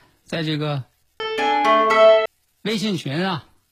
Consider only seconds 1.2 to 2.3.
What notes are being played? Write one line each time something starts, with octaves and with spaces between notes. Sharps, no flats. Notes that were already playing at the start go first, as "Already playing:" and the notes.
Already playing: A4
D4 G#5
A3
A4 E5